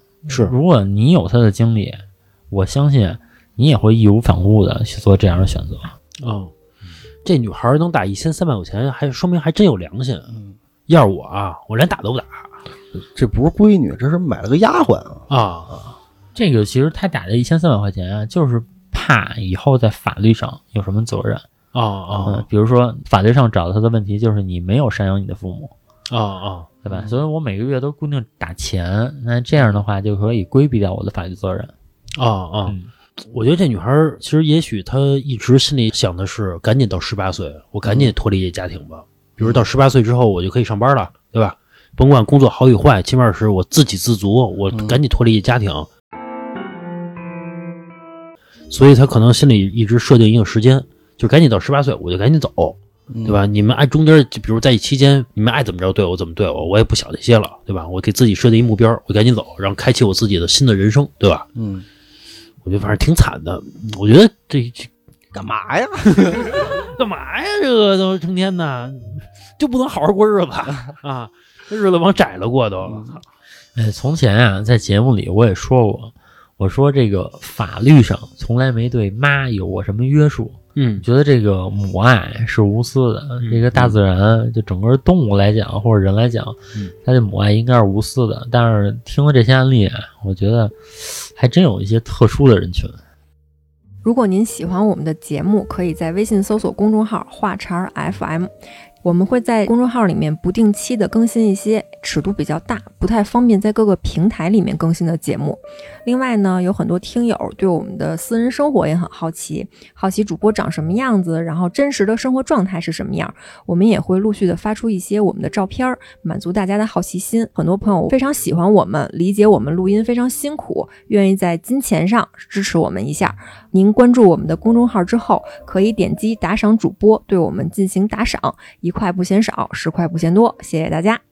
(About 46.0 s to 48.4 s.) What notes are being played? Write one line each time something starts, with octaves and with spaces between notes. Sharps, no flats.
A#3 C4 E4 A4
G3 G#3 F#4 F5 F#5
F3
E3 F3 B4 C5
E4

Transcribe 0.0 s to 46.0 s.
是如果你有她的经历，我相信你也会义无反顾的去做这样的选择。哦，这女孩能打一千三百块钱，还说明还真有良心。嗯，要是我啊，我连打都不打这不是闺女，这是买了个丫鬟啊。啊。这个其实他打这一千三百块钱啊，就是怕以后在法律上有什么责任。啊嗯啊，比如说法律上找到他的问题就是你没有赡养你的父母，啊啊！对吧？所以我每个月都固定打钱，那这样的话就可以规避掉我的法律责任。啊啊！嗯我觉得这女孩儿其实也许她一直心里想的是，赶紧到十八岁，我赶紧脱离这家庭吧。比如到十八岁之后，我就可以上班了，对吧？甭管工作好与坏，起码是我自给自足，我赶紧脱离这家庭。